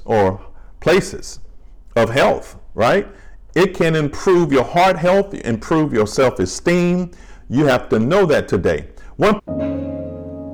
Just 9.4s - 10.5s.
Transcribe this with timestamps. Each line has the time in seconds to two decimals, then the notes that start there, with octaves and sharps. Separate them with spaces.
9.47 F2 D#3 A#3 C#4 D#4 D#5
9.59 C#4 C#5
9.72 C5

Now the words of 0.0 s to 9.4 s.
or places of health, right? It can improve your heart health, improve your self esteem. You have to know that today. One